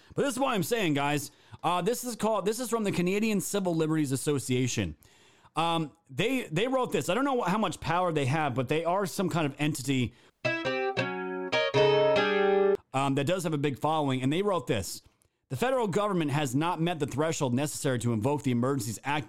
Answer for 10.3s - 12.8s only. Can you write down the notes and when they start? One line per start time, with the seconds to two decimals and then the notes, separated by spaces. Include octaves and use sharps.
10.45 E4 E5
10.65 C4 G4
10.97 F#3 C4 C#4
11.52 A#4 C#5 D#5
11.74 C#3 D#4 A4
12.16 G3 D4 G#4